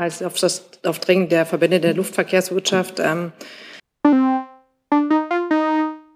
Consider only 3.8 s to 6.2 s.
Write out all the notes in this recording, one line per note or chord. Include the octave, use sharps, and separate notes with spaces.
D4
C4
D4
D#4
F4
D#4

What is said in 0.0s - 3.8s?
als auf das auf Drängen der Verbände der Luftverkehrswirtschaft ähm,